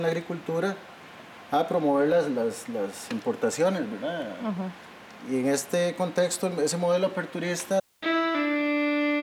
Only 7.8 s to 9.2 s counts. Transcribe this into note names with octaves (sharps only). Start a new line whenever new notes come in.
E4
D4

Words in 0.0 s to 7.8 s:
la agricultura a promover las, las, las importaciones, ¿verdad? Y en este contexto, ese modelo aperturista